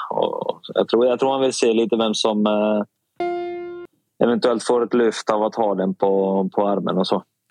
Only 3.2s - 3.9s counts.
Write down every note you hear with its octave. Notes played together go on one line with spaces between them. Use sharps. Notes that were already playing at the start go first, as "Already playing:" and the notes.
Already playing: F4